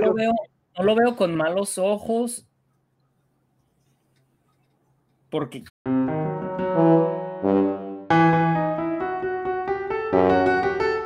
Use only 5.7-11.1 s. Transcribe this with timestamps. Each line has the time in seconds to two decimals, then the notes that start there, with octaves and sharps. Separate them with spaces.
5.86 C3
6.08 D#3
6.25 F#3
6.42 F#3
6.59 F#3
6.76 E3
7.43 G2
8.10 E3
8.33 E3
8.55 D#4
8.78 E4
9.00 F#4
9.22 F#4
9.45 F#4
9.68 G4
9.90 A4
10.13 F#2 G4
10.29 F#4
10.46 F#4
10.63 G4
10.80 A4